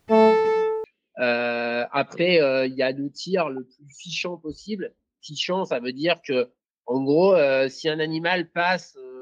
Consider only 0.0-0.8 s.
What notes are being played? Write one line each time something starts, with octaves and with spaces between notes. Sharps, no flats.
A3 A4